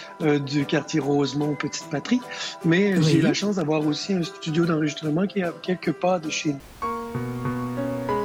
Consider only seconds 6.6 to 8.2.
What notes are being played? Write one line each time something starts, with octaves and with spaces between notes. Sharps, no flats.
A#3 C#6
B2
B2
C#4
G#3 B5